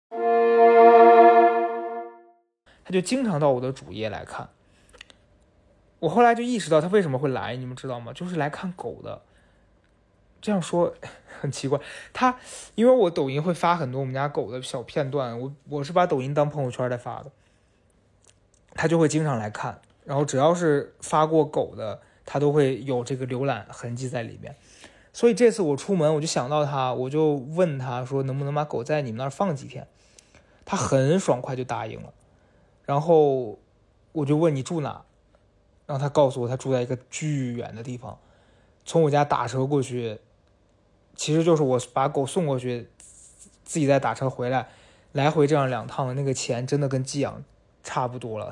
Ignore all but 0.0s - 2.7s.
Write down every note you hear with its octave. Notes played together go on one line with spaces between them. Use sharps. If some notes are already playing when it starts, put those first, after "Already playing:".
A#3 F4